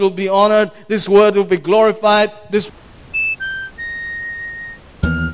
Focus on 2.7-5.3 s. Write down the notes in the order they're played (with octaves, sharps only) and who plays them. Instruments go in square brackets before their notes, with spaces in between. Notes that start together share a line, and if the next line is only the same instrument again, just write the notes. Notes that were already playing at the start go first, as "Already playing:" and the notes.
[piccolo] E7
G6
A#6
[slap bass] D#2 E3 B3 [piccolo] F6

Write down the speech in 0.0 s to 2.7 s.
will be honored, this word will be glorified, this